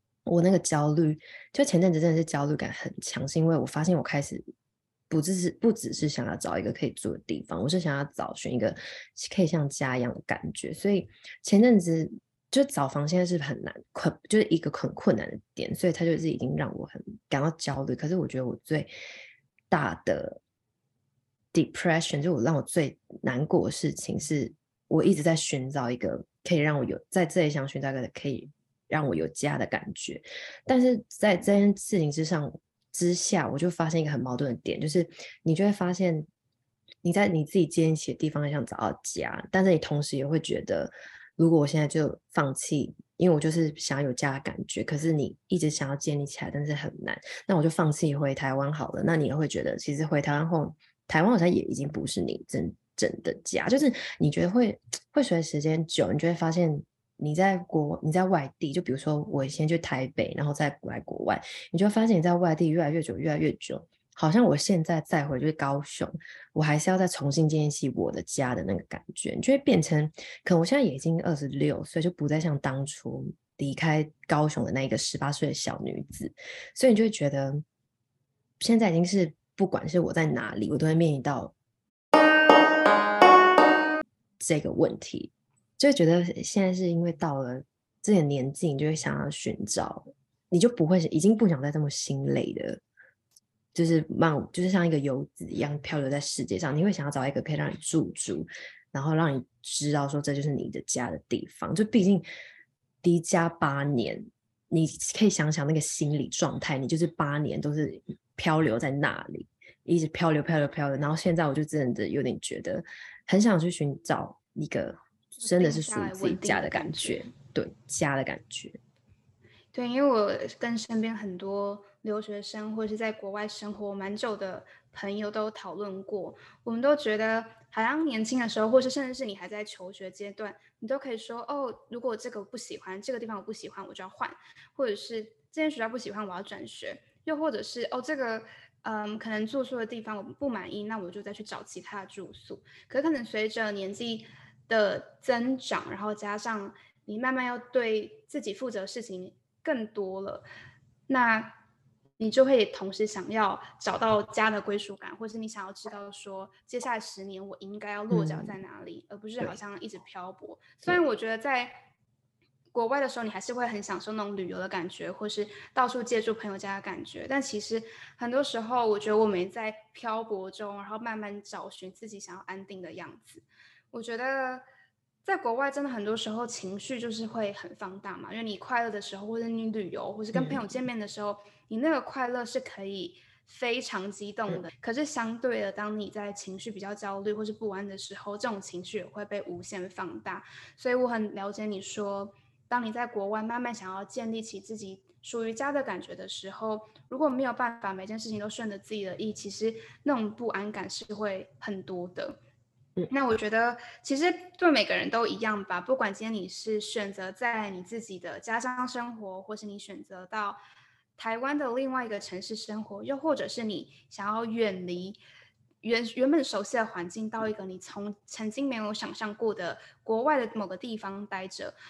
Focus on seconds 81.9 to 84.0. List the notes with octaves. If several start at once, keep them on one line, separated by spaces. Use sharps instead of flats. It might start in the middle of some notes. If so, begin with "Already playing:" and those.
D#4
D#4
G#3
F#4
D#4